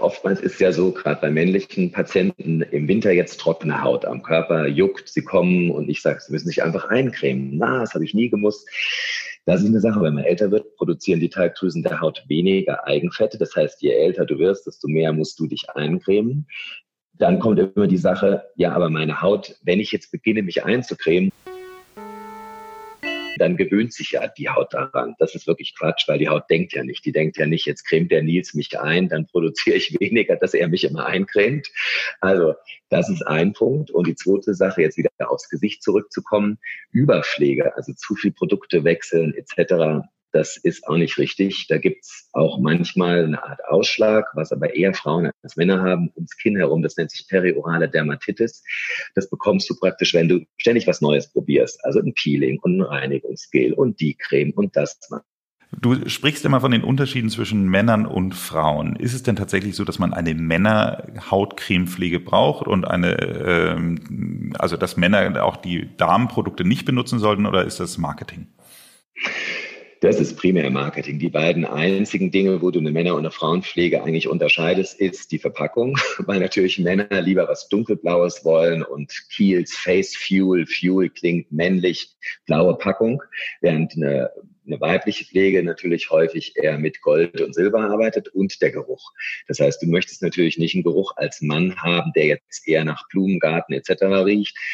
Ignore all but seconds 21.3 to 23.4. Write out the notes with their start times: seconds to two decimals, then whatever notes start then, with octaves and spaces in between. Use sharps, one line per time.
21.46 F#4
21.97 G#3 A4
23.03 D4 F4 E5 B6 E7 F#7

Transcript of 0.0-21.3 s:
Oftmals ist ja so, gerade bei männlichen Patienten im Winter jetzt trockene Haut am Körper, juckt, sie kommen und ich sage, sie müssen sich einfach eincremen. Na, das habe ich nie gemusst. Das ist eine Sache, wenn man älter wird, produzieren die Teigdrüsen der Haut weniger Eigenfette. Das heißt, je älter du wirst, desto mehr musst du dich eincremen. Dann kommt immer die Sache, ja, aber meine Haut, wenn ich jetzt beginne, mich einzucremen,